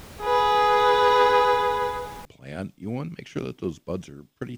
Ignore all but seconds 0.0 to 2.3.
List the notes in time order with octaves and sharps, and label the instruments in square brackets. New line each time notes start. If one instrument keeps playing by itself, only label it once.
[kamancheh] G#4 B4